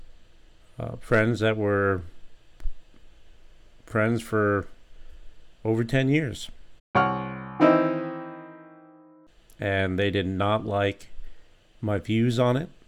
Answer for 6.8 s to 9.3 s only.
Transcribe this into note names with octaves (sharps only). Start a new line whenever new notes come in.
C2 C#5 F#5 C#6 F6
D#3 E3 C4 D#4 E4